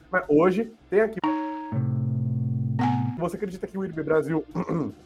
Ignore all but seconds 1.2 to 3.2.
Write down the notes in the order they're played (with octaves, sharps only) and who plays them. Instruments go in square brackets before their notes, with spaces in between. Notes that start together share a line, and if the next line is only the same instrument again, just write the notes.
[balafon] D#4 [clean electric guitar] C#5 A#5
[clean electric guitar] A2 C3
[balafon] B3 F#5 G#5